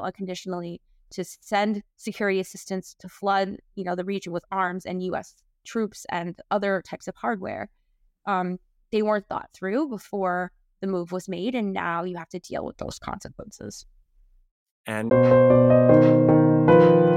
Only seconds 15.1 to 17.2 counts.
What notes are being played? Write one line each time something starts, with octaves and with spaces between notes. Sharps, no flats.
B2 C5
C5
B2 D5
D#5
D#3 C5
D#3
F3 B4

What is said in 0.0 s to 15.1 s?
unconditionally, to send security assistance, to flood you know the region with arms and U.S. troops and other types of hardware, um, they weren't thought through before the move was made, and now you have to deal with those consequences. And